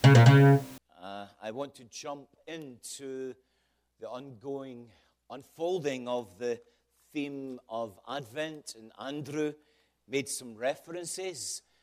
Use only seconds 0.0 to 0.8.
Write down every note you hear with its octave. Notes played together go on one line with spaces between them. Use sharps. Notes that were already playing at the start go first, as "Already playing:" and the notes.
C#3
A#2
C#3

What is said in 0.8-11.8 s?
Uh, I want to jump into the ongoing unfolding of the theme of Advent, and Andrew made some references